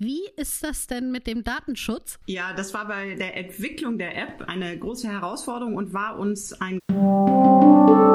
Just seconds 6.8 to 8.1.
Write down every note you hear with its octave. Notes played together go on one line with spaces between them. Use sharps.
G3
C4
C#4
D4
A4